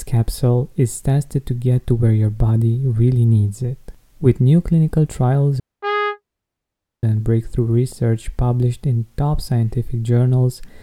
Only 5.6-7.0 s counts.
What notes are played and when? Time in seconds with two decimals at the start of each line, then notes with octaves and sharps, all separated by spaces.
5.83 G#4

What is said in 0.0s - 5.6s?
capsule is tested to get to where your body really needs it. With new clinical trials